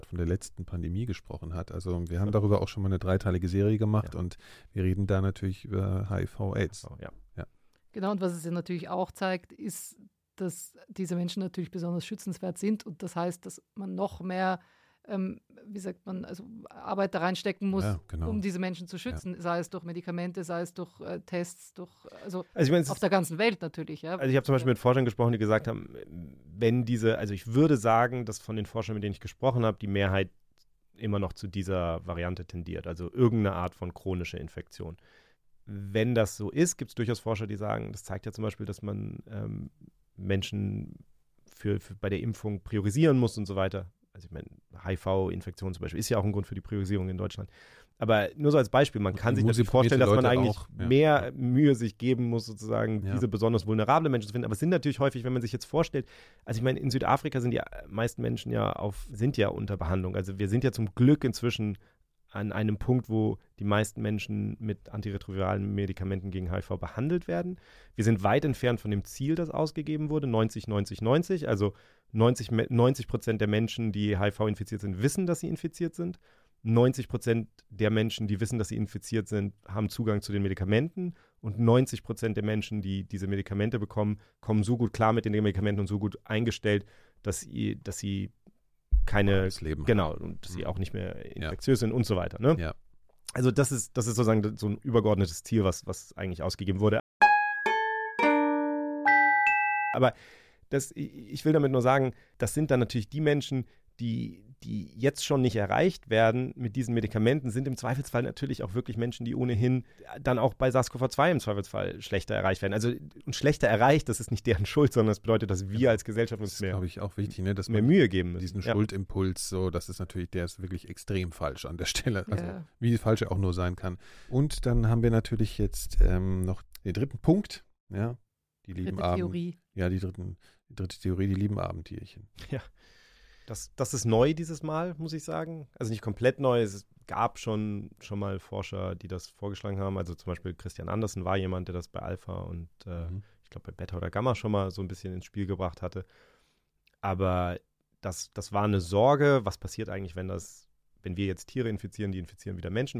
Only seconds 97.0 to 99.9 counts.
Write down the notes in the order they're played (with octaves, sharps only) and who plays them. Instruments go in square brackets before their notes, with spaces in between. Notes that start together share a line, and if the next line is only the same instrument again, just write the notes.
[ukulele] G#5 [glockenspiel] G#6
[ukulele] A4
D4 A#4
[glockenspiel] G#5 G6 B6
E7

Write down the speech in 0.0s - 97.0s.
von der letzten Pandemie gesprochen hat. Also wir haben darüber auch schon mal eine dreiteilige Serie gemacht ja. und wir reden da natürlich über HIV-Aids. Ja. ja. Genau, und was es ja natürlich auch zeigt, ist, dass diese Menschen natürlich besonders schützenswert sind und das heißt, dass man noch mehr ähm, wie sagt man, also Arbeit da reinstecken muss, ja, genau. um diese Menschen zu schützen, ja. sei es durch Medikamente, sei es durch äh, Tests, durch, also, also ich mein, auf der ganzen Welt natürlich. Ja. Also ich habe zum Beispiel mit Forschern gesprochen, die gesagt haben, wenn diese, also ich würde sagen, dass von den Forschern, mit denen ich gesprochen habe, die Mehrheit immer noch zu dieser Variante tendiert, also irgendeine Art von chronische Infektion. Wenn das so ist, gibt es durchaus Forscher, die sagen, das zeigt ja zum Beispiel, dass man ähm, Menschen für, für, bei der Impfung priorisieren muss und so weiter also ich meine, HIV-Infektion zum Beispiel ist ja auch ein Grund für die Priorisierung in Deutschland. Aber nur so als Beispiel, man kann sich natürlich vorstellen, dass man eigentlich auch, ja. mehr Mühe sich geben muss, sozusagen ja. diese besonders vulnerable Menschen zu finden. Aber es sind natürlich häufig, wenn man sich jetzt vorstellt, also ich meine, in Südafrika sind die meisten Menschen ja auf, sind ja unter Behandlung. Also wir sind ja zum Glück inzwischen an einem Punkt, wo die meisten Menschen mit antiretroviralen Medikamenten gegen HIV behandelt werden. Wir sind weit entfernt von dem Ziel, das ausgegeben wurde, 90, 90, 90. Also 90, 90 Prozent der Menschen, die HIV infiziert sind, wissen, dass sie infiziert sind. 90 Prozent der Menschen, die wissen, dass sie infiziert sind, haben Zugang zu den Medikamenten. Und 90 Prozent der Menschen, die diese Medikamente bekommen, kommen so gut klar mit den Medikamenten und so gut eingestellt, dass sie, dass sie keine, Leben genau, und dass sie mhm. auch nicht mehr infektiös ja. sind und so weiter. Ne? Ja. Also das ist, das ist sozusagen so ein übergeordnetes Ziel, was, was eigentlich ausgegeben wurde.